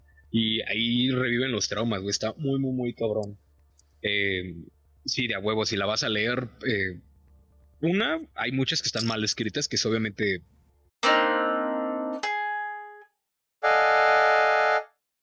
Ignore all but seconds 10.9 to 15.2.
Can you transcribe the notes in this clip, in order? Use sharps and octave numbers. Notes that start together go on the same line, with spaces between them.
A#3 C4 D4 D#4
G#4
A4 D5 D#5 F5 F#5 G#5